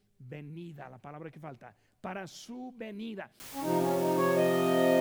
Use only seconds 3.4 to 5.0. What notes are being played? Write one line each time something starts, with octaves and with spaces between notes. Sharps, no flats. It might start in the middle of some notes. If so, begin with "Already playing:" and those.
C#4
C3 F3 D#4
C#4
D#4
C#5
D#5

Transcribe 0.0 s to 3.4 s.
venida, la palabra que falta, para su venida.